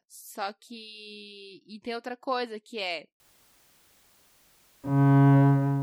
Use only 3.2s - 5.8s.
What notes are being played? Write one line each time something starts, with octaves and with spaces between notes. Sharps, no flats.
C#3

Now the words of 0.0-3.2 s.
Só que. E tem outra coisa que é.